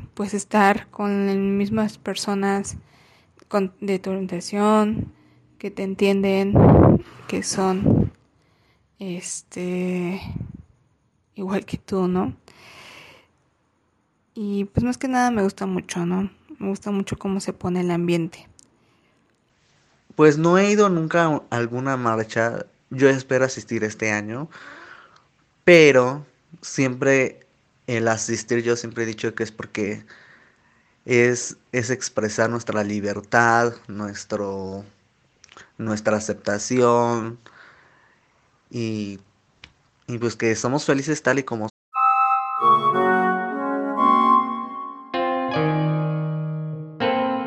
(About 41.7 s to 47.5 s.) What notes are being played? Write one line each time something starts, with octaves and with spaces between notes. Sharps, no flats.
G5 C6 D#6 E6
A#2 C#3 A3 G#4 C#6
C#3 F#3 A#3 F#4
G#3 C#4
B2 A#3 C4 C#4 C6 C#6
C4 F4
D#3 D5 G#5
A#3 C4 A4 B4